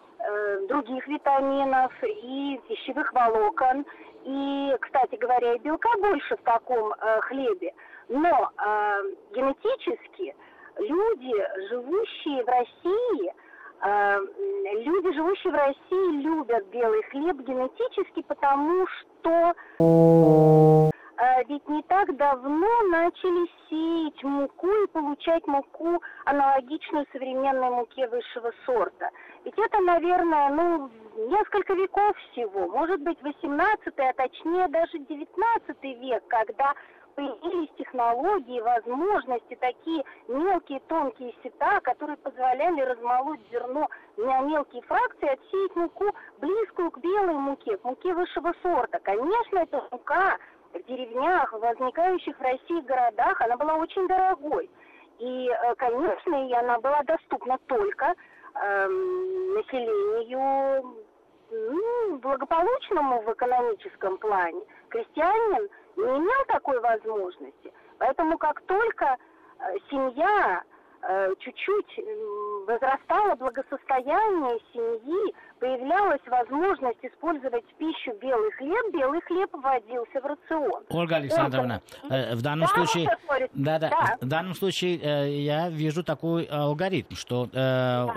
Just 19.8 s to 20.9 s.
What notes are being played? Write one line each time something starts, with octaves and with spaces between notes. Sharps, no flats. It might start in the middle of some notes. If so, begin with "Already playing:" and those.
Already playing: E3
D#3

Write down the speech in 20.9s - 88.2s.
э, ведь не так давно начали сеять муку и получать муку аналогичную современной муке высшего сорта. Ведь это, наверное, ну, несколько веков всего, может быть, 18 а точнее даже 19 век, когда появились технологии, возможности, такие мелкие тонкие сета, которые позволяли размолоть зерно на мелкие фракции, отсеять муку близкую к белой муке, к муке высшего сорта. Конечно, эта мука в деревнях, возникающих в России городах, она была очень дорогой. И, э, конечно, и она была доступна только эм, населению ну, благополучному в экономическом плане. Крестьянин не имел такой возможности. Поэтому как только э, семья э, чуть-чуть возрастало благосостояние семьи, появлялась возможность использовать в пищу белый хлеб, белый хлеб вводился в рацион. Ольга Александровна, Это... Э, в данном да, случае, да, да, да. в данном случае э, я вижу такой алгоритм, что э, да.